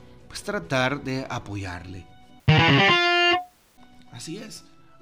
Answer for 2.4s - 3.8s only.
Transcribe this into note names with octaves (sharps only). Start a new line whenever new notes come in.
D#3
E3
C#3
G3
F4